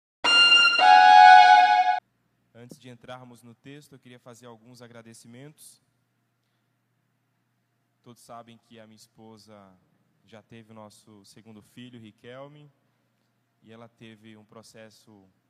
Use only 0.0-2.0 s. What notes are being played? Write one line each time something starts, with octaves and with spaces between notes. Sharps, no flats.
F6
F#5 G#5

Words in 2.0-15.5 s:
Antes de entrarmos no texto, eu queria fazer alguns agradecimentos. Todos sabem que a minha esposa já teve o nosso segundo filho, Riquelme, e ela teve um processo